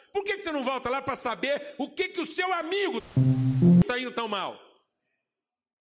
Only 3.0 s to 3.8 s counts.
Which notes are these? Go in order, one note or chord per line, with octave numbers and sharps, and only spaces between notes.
C3
F3